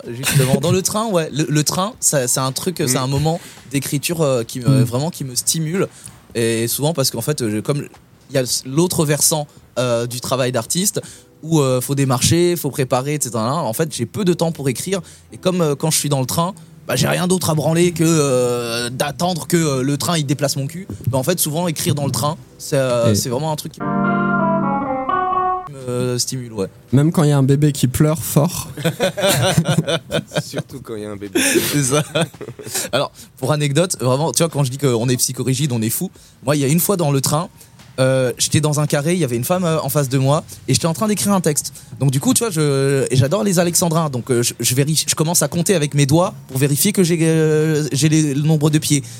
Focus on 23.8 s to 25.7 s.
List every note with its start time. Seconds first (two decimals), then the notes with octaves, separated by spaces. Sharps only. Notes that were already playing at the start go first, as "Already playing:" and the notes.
Already playing: D3 G3 A#3
24.04 F4
24.39 E4
24.63 C#4
24.81 C#4
24.86 C4
25.09 F#4
25.32 F#4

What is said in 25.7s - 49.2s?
me stimule, ouais. Même quand il y a un bébé qui pleure fort. Surtout quand il y a un bébé. C'est ça. Alors, pour anecdote, vraiment, tu vois, quand je dis qu'on est psychorigide, on est fou. Moi, il y a une fois dans le train, euh, j'étais dans un carré, il y avait une femme euh, en face de moi et j'étais en train d'écrire un texte. Donc du coup, tu vois, j'adore les alexandrins. Donc euh, je, commence à compter avec mes doigts pour vérifier que j'ai euh, le nombre de pieds.